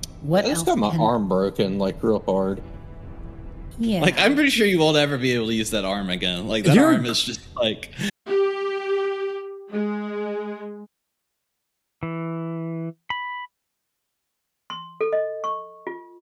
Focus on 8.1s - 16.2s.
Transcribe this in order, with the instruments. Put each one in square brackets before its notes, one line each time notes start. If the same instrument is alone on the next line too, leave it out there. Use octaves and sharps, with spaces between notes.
[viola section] G4
G#3
[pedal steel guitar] E3
B5
[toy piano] C6
A4
D#5
C#6
F4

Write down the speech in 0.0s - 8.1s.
what I else? just got my can- arm broken like real hard. Yeah. Like, I'm pretty sure you won't ever be able to use that arm again. Like, that You're- arm is just like.